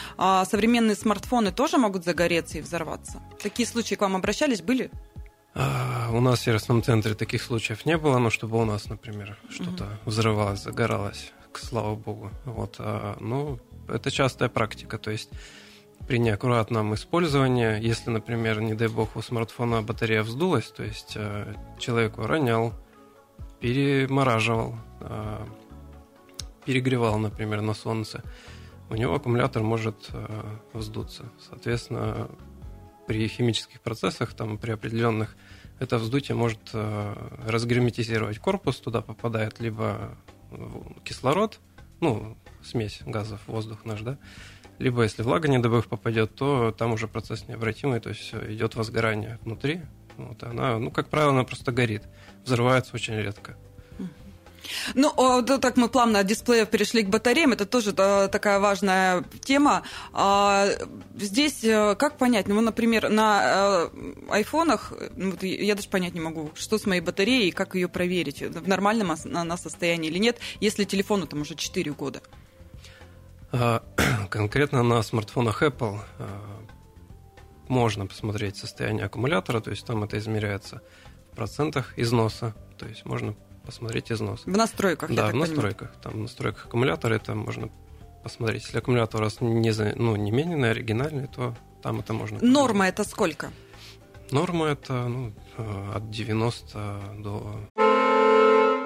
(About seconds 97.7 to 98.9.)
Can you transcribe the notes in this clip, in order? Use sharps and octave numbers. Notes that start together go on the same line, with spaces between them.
A3 C4 C#4 A4 A#4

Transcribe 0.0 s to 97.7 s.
А современные смартфоны тоже могут загореться и взорваться? Такие случаи к вам обращались, были? У нас в сервисном центре таких случаев не было, но чтобы у нас, например, что-то угу. взрывалось, загоралось, к слава богу. Вот, а, ну, это частая практика, то есть при неаккуратном использовании, если, например, не дай бог, у смартфона батарея вздулась, то есть а, человеку ронял, перемораживал, а, перегревал, например, на солнце, у него аккумулятор может а, вздуться. Соответственно, при химических процессах, там, при определенных, это вздутие может э, разгерметизировать корпус, туда попадает либо кислород, ну, смесь газов, воздух наш, да, либо если влага, не дай попадет, то там уже процесс необратимый, то есть идет возгорание внутри, вот, она, ну, как правило, она просто горит, взрывается очень редко. Ну, так мы плавно от дисплеев перешли к батареям, это тоже такая важная тема. А, здесь э, как понять, ну, например, на э, айфонах, ну, я даже понять не могу, что с моей батареей как ее проверить, в нормальном она состоянии или нет, если телефону там уже 4 года. А, конкретно на смартфонах Apple а, можно посмотреть состояние аккумулятора, то есть там это измеряется в процентах износа, то есть можно посмотреть износ. В настройках, Да, в настройках. Понимаю. Там в настройках аккумулятора это можно посмотреть. Если аккумулятор у вас не, ну, не мененный, оригинальный, то там это можно. Норма это сколько? Норма это ну, э, от 90 до